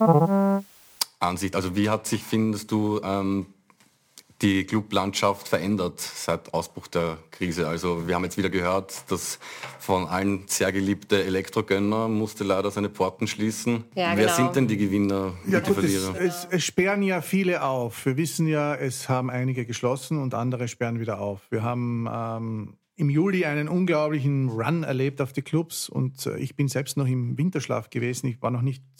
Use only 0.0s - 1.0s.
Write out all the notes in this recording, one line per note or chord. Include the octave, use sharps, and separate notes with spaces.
A3
E3
D3
E3
G3